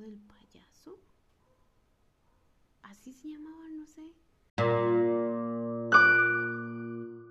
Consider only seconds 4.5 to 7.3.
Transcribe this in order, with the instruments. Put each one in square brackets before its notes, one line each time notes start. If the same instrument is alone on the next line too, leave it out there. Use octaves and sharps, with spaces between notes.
[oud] A#2
[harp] D6 F#6